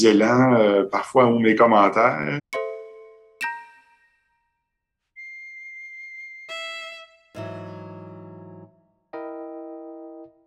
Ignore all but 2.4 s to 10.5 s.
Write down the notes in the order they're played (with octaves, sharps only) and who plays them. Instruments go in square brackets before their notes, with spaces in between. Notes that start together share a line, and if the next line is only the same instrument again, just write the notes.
[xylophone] A4 C5 E5 C6 C#7
A#5 G6 A#6 D7 E7
[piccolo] C7
[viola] E5
[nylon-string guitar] G#2 E3 F#3
[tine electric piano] E4 A#4 D#5 G5